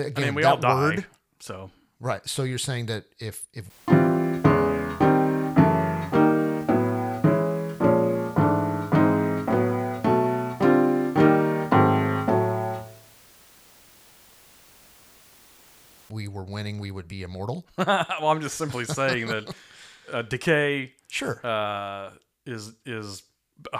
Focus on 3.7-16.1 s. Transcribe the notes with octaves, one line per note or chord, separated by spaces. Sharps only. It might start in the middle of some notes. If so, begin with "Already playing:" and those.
E3 G3 C4 F4
E2 C#3 E3 G#3
D#3 G3 C4 D#4
F#2 C#3 E3 A3
D#3 G3 A#3 D#4
A2 F#3 B3 E4
E3 G#3 C#4 E4
A#2 F3 G#3 C#4
G#2 E3 A3 D4
G#2 E3 G#3 C4 D#4
A2 F#3 B3
B2 F#3 A3
D3 G3 C4 F4
D#3 G3 A#3 D#4
G#2 D#3 F#3 A3 C4
A2 F#3 A3